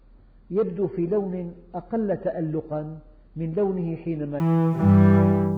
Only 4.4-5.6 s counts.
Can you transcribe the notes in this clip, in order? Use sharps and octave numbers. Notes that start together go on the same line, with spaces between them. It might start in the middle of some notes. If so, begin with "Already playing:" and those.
Already playing: E3
G2 E3 G3